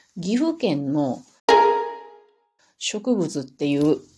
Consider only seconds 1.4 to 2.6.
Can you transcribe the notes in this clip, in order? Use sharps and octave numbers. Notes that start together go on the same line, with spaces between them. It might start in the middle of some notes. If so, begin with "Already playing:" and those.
G#4 A#4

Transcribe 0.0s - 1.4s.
岐阜県の